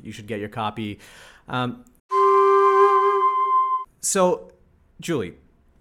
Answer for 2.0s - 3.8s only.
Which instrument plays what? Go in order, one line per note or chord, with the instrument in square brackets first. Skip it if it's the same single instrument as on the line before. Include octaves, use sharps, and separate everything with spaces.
[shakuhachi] G4 [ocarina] C6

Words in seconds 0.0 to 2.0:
You should get your copy. Um,